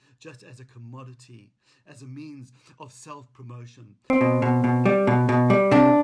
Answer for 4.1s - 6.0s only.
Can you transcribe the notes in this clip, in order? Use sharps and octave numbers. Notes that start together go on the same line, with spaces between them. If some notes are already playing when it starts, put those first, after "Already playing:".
Already playing: C4
B2
B2
B2
G3
B2
B2
G3
C3 D4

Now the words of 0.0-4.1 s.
just as a commodity, as a means of self promotion.